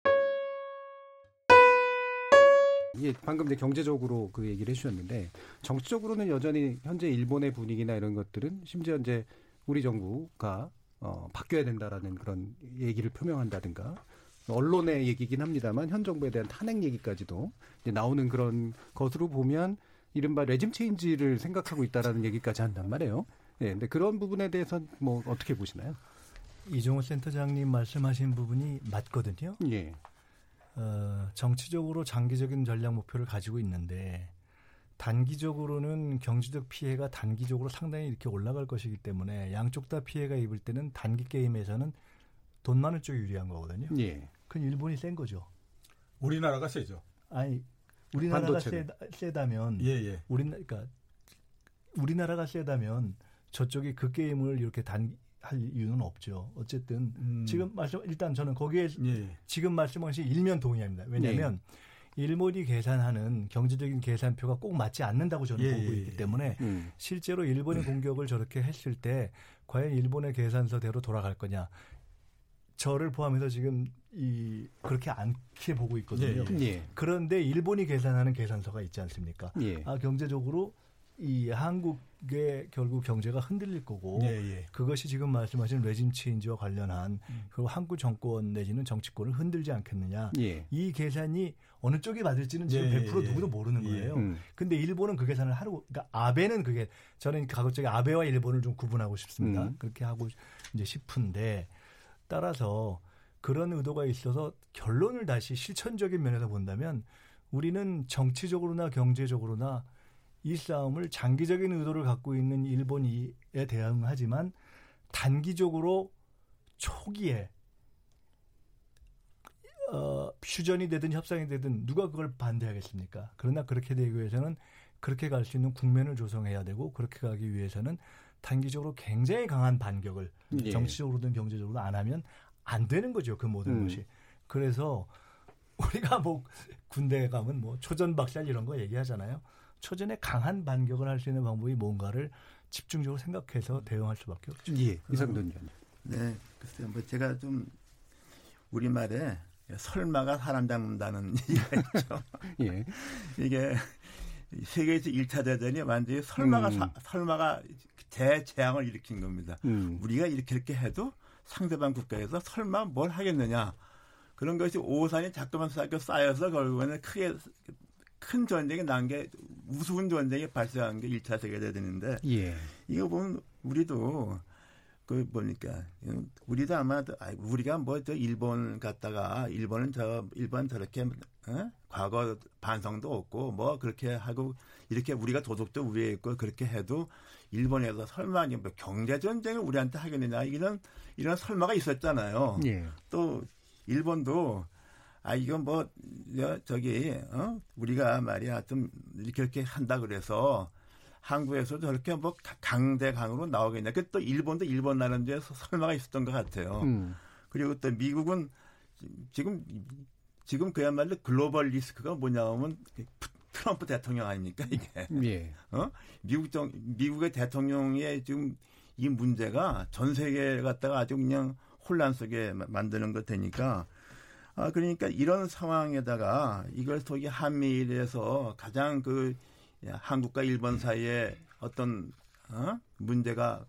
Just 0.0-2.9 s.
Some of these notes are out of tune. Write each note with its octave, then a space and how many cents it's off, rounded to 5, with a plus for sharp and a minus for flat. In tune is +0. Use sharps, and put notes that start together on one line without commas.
C#5 -10
B4 +5
C#5 +15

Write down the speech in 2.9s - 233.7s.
이게 방금 이제 경제적으로 그 얘기를 해주셨는데 정치적으로는 여전히 현재 일본의 분위기나 이런 것들은 심지어 이제 우리 정부가 어, 바뀌어야 된다라는 그런 얘기를 표명한다든가 언론의 얘기긴 합니다만 현 정부에 대한 탄핵 얘기까지도 이제 나오는 그런 것으로 보면 이른바 레짐 체인지를 생각하고 있다라는 얘기까지 한단 말이에요. 예, 근데 그런 부분에 대해서 뭐 어떻게 보시나요? 이종호 센터장님 말씀하신 부분이 맞거든요. 예. 어, 정치적으로 장기적인 전략 목표를 가지고 있는데 단기적으로는 경제적 피해가 단기적으로 상당히 이렇게 올라갈 것이기 때문에 양쪽 다 피해가 입을 때는 단기 게임에서는 돈 많은 쪽이 유리한 거거든요. 예. 그건 일본이 센 거죠. 우리나라가 세죠. 아니 우리나라가 세, 세다면 예, 예. 우리 그러니까 우리나라가 세다면 저쪽이 그 게임을 이렇게 단할 이유는 없죠. 어쨌든 음. 지금 말씀 일단 저는 거기에 예. 지금 말씀하신 일면 동의합니다. 왜냐하면 예. 일본이 계산하는 경제적인 계산표가 꼭 맞지 않는다고 저는 예. 보고 예, 있기 예. 때문에 음. 실제로 일본의 공격을 저렇게 했을 때 과연 일본의 계산서대로 돌아갈 거냐 저를 포함해서 지금 이 그렇게 않게 보고 있거든요. 예, 예. 그런데 일본이 계산하는 계산서가 있지 않습니까? 예. 아 경제적으로 이 한국의 결국 경제가 흔들릴 거고 예, 예. 그것이 지금 말씀하신 레짐 체인지와 관련한 음. 그리고 한국 정권 내지는 정치권을 흔들지 않겠느냐 예. 이 계산이 어느 쪽이 맞을지는 지금 예, 100% 예. 누구도 모르는 거예요. 음. 근데 일본은 그 계산을 하고 그러니까 아베는 그게 저는 가급적이 아베와 일본을 좀 구분하고 싶습니다. 음. 그렇게 하고 이제 싶은데 따라서 그런 의도가 있어서 결론을 다시 실천적인 면에서 본다면 우리는 정치적으로나 경제적으로나 이 싸움을 장기적인 의도를 갖고 있는 일본에 대응하지만 단기적으로 초기에 어, 휴전이 되든 협상이 되든 누가 그걸 반대하겠습니까? 그러나 그렇게 되기 위해서는 그렇게 갈수 있는 국면을 조성해야 되고 그렇게 가기 위해서는 단기적으로 굉장히 강한 반격을 예. 정치적으로든 경제적으로든 안 하면 안 되는 거죠. 그 모든 음. 것이. 그래서 우리가 뭐 군대에 가면 뭐 초전박살 이런 거 얘기하잖아요. 초전에 강한 반격을 할수 있는 방법이 뭔가를 집중적으로 생각해서 대응할 수밖에 없죠. 예, 이상돈 의원님. 네, 글쎄요. 뭐 제가 좀 우리말에 설마가 사람 잡는다는 얘기가 있죠. 예. 이게 세계에서 1차 대전이 완전히 설마가 음. 사, 설마가 대재앙을 일으킨 겁니다. 음. 우리가 이렇게 이렇게 해도 상대방 국가에서 설마 뭘 하겠느냐. 그런 것이 오산이 자꾸만 쌓여 쌓여서 결국에는 크게 큰 전쟁이 난게 우스운 전쟁이 발생한 게 1차 세계대전인데 예. 이거 보면 우리도 그 보니까 우리도 아마 우리가 뭐저 일본 갔다가 일본은 저 일본 저렇게 어? 과거 반성도 없고 뭐 그렇게 하고 이렇게 우리가 도덕도 위에 있고 그렇게 해도 일본에서 설마 뭐 경제 전쟁을 우리한테 하겠느냐 이런 이런 설마가 있었잖아요. 예. 또 일본도 아 이건 뭐 저기 어 우리가 말이야 좀 이렇게 이렇게 한다 그래서 한국에서 저렇게 뭐 강대강으로 나오겠냐. 그또 일본도 일본 나름대로 설마가 있었던 것 같아요. 음. 그리고 또 미국은 지금 지금 그야말로 글로벌 리스크가 뭐냐면 트럼프 대통령 아닙니까 이게? 예. 어? 미국 정 미국의 대통령의 지금 이 문제가 전 세계 갖다가 아주 그냥 혼란 속에 만드는 것 되니까 아 그러니까 이런 상황에다가 이걸 속이 한미일에서 가장 그 한국과 일본 사이에 어떤 어? 문제가